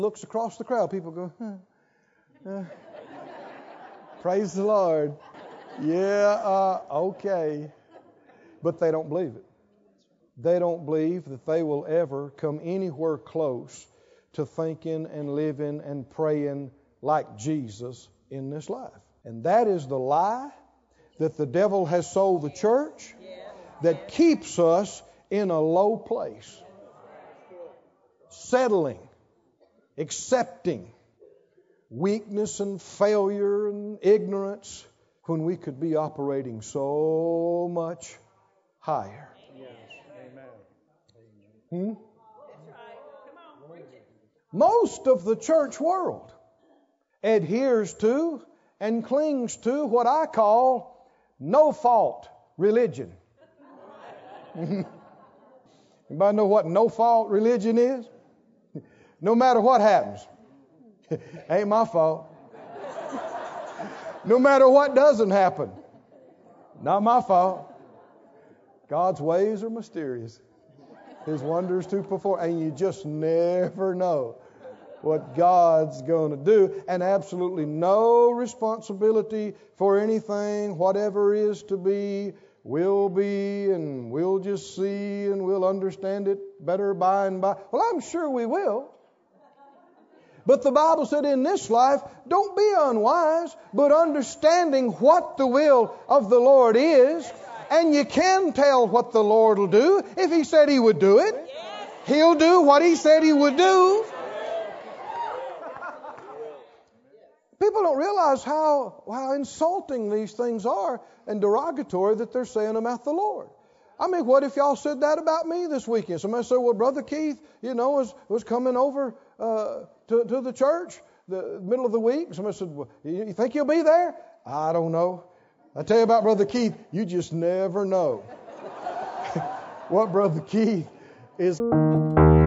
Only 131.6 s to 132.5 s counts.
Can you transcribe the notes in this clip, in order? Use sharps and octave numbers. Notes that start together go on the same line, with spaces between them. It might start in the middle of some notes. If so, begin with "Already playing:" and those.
Already playing: A#3
D#3
D#3
D#2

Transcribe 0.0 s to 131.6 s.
looks across the crowd. People go, huh, uh, praise the Lord. Yeah, uh, okay. But they don't believe it. They don't believe that they will ever come anywhere close to thinking and living and praying like Jesus in this life. And that is the lie that the devil has sold the church that keeps us in a low place. Settling, accepting weakness and failure and ignorance when we could be operating so much higher. Hmm? Most of the church world adheres to and clings to what I call no fault religion. Anybody know what no fault religion is? no matter what happens, ain't my fault. no matter what doesn't happen, not my fault. God's ways are mysterious. His wonders to perform, and you just never know what God's going to do, and absolutely no responsibility for anything, whatever is to be, will be, and we'll just see and we'll understand it better by and by. Well, I'm sure we will. But the Bible said in this life, don't be unwise, but understanding what the will of the Lord is. And you can tell what the Lord will do. If He said He would do it, He'll do what He said He would do. People don't realize how, how insulting these things are and derogatory that they're saying about the Lord. I mean, what if y'all said that about me this weekend? Somebody said, well, Brother Keith, you know, was, was coming over uh, to, to the church the middle of the week. Somebody said, well, you think you'll be there? I don't know. I tell you about Brother Keith, you just never know what Brother Keith is